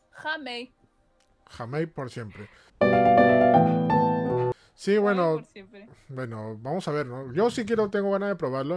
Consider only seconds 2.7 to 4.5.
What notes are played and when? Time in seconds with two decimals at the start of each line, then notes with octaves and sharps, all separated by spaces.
2.81 B2 G3 B3 D5
2.93 F5
3.05 F5
3.17 B2 G3 B3 D5
3.29 E5
3.41 F5
3.54 A2 E3 B3 G5
3.90 A2 E3 B3 A5
4.25 B2 B3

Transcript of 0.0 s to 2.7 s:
Jamei. Jamei por siempre.